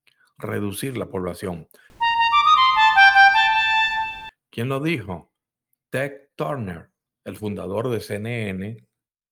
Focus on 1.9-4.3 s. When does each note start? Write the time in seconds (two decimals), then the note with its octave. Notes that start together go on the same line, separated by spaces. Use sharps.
2.01 A#5
2.19 A#5
2.32 D6
2.45 D#6
2.57 C6
2.76 A5
2.95 G5
3.14 G5
3.34 A5
3.53 A5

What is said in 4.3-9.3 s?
¿Quién lo dijo? Ted Turner, el fundador de CNN